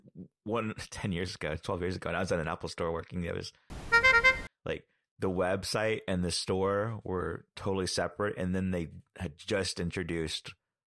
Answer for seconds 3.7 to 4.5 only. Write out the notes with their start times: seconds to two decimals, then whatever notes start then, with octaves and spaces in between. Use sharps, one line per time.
3.92 A#4
4.04 C5
4.13 A#4
4.24 C5